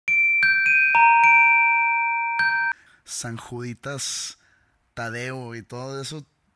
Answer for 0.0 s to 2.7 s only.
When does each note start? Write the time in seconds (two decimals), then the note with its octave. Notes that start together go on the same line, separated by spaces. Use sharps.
0.08 D7
0.43 G6
0.66 D#7
0.95 A#5
1.24 D7
2.39 G6